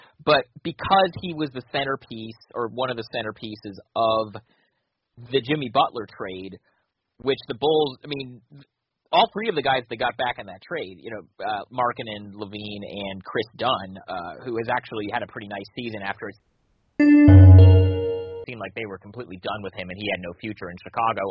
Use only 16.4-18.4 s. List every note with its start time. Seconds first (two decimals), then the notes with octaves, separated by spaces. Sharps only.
17.00 D4
17.28 F#2
17.58 A#4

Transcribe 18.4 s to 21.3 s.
seemed like they were completely done with him and he had no future in Chicago.